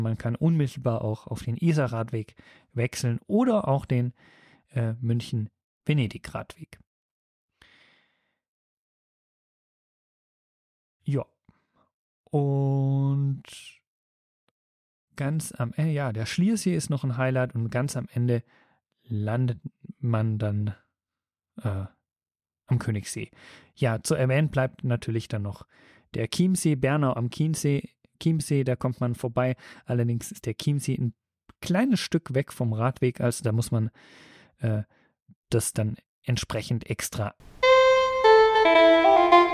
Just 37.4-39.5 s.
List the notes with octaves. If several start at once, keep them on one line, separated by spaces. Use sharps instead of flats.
C5
A4
A4
E4
E4
G4
F4
F4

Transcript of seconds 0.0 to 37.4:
man kann unmittelbar auch auf den Isar-Radweg wechseln oder auch den äh, München-Venedig-Radweg. Ja. Und ganz am Ende, ja, der Schliersee ist noch ein Highlight und ganz am Ende landet man dann äh, am Königssee. Ja, zu erwähnen bleibt natürlich dann noch der Chiemsee, Bernau am Chiemsee, Chiemsee, da kommt man vorbei. Allerdings ist der Chiemsee ein kleines Stück weg vom Radweg, also da muss man äh, das dann entsprechend extra